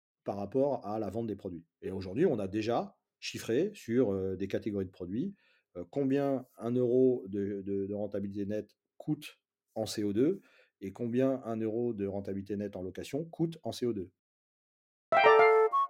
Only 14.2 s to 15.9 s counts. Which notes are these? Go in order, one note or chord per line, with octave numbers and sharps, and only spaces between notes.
E5 F5 G5
A4 D5 A#5
F5
C#6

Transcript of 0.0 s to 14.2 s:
par rapport à la vente des produits. Et aujourd'hui, on a déjà chiffré sur des catégories de produits euh, combien un euro de, rentabilité nette coûte en CO2 et combien un euro de rentabilité nette en location coûte en CO2.